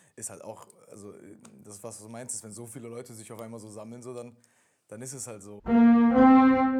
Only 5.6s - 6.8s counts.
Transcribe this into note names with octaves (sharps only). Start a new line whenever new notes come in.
A#3
C4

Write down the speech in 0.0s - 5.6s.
ist halt auch, also das, was du meinst, ist, wenn so viele Leute sich auf einmal so sammeln, so dann dann ist es halt so.